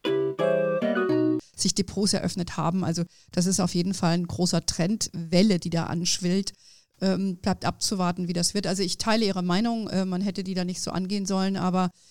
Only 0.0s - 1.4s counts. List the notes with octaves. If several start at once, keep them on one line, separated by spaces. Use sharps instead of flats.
C#2 E4 G4 B4
E3 G3 G#4 C5 C#5 E5 D6
G3 A#3 B3 D#5
F#4 D#6 F#6
B2 D#4 A#5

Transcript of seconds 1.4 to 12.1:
sich Depots eröffnet haben. Also das ist auf jeden Fall ein großer Trendwelle, die da anschwillt ähm, bleibt abzuwarten, wie das wird. Also ich teile Ihre Meinung, äh, man hätte die da nicht so angehen sollen, aber